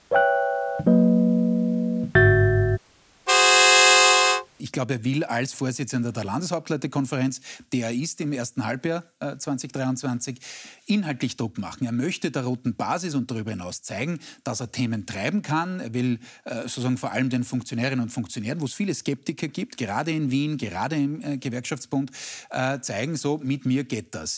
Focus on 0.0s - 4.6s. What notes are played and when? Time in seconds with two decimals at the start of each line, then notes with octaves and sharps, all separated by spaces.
0.11 B4 C#5 E5 G5 F#6
0.86 F#3 A#3 B4 D#5
2.15 G1 G#2 F#4 E5 G6 A6
3.29 F#4 G#4 C5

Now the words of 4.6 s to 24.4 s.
Ich glaube, er will als Vorsitzender der Landeshauptleutekonferenz, der er ist im ersten Halbjahr 2023, äh, inhaltlich Druck machen. Er möchte der roten Basis und darüber hinaus zeigen, dass er Themen treiben kann. Er will äh, sozusagen vor allem den Funktionärinnen und Funktionären, wo es viele Skeptiker gibt, gerade in Wien, gerade im äh, Gewerkschaftsbund, äh, zeigen, so mit mir geht das.